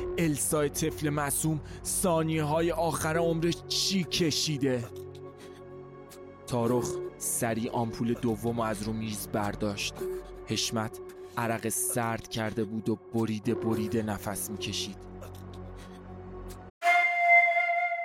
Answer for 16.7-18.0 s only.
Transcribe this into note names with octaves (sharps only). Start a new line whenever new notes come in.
F5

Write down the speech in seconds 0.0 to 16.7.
السای طفل معصوم ثانیه های آخر عمرش چی کشیده. تارخ سری آمپول دوم از رو میز برداشت. حشمت عرق سرد کرده بود و بریده بریده نفس می‌کشید.